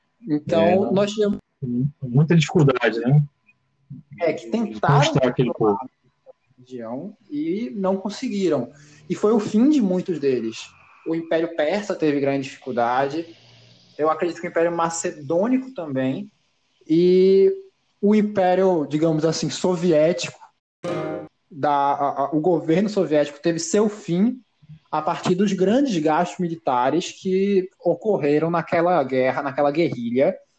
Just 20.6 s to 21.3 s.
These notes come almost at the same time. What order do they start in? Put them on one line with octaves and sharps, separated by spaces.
F3 D#3 G2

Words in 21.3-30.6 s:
da, a, a, o governo soviético teve seu fim a partir dos grandes gastos militares que ocorreram naquela guerra, naquela guerrilha